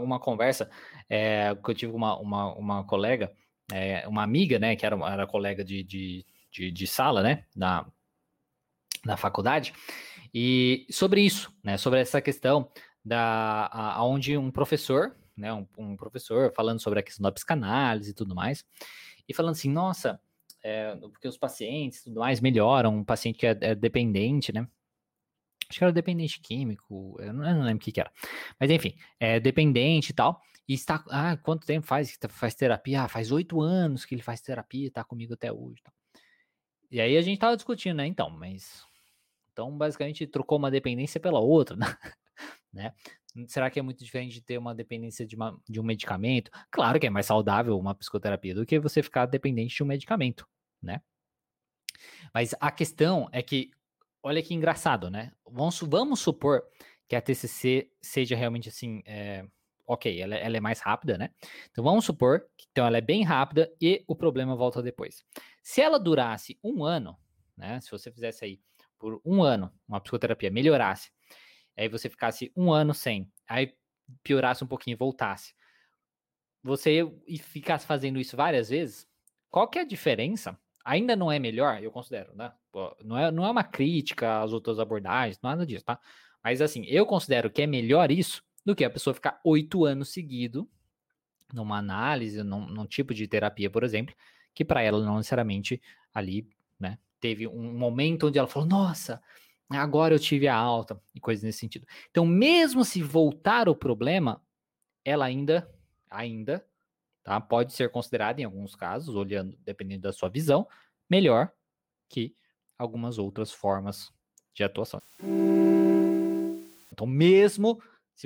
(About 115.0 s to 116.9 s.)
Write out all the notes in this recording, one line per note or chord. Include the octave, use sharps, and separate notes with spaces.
G3 E4